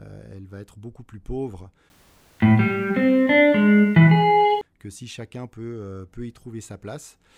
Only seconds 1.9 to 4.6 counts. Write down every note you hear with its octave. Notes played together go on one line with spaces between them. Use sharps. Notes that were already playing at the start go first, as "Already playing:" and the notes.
A2
G3
C4
D4
G#3
E3
G#4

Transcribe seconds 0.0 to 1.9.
elle va être beaucoup plus pauvre